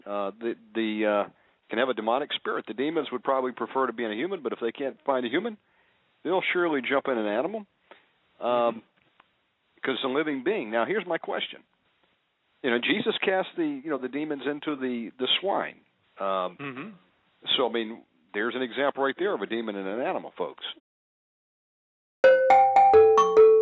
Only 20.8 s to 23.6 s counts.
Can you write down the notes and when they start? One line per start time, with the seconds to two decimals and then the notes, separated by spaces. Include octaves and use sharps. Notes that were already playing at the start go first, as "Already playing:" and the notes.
22.24 C5
22.50 G5
22.76 G5
22.94 A4
23.18 C#6
23.37 A4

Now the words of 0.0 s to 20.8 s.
Uh, the the uh, can have a demonic spirit. The demons would probably prefer to be in a human, but if they can't find a human, they'll surely jump in an animal um, because it's a living being. Now, here's my question. You know, Jesus cast the you know the demons into the the swine. Um, hmm So I mean, there's an example right there of a demon and an animal, folks.